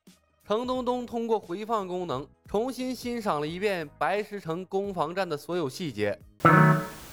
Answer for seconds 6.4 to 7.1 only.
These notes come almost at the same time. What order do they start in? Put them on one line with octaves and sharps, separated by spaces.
E3 D#3 F#3 A3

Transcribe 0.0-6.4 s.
程东东通过回放功能重新欣赏了一遍白石城攻防战的所有细节。